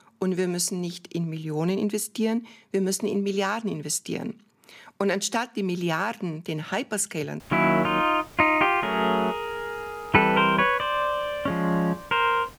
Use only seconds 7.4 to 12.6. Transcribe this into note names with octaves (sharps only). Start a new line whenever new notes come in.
D#3 F#3 A#3 C#4 E4
D#4 F4
D#4 F4
F4 G4
F#3 A3 C#4 G#4 A#4
E3 G3 C4 A4 B4
A#4 C5
B4 C#5
C5 D5
F3 G#3 C#4
A#4 C5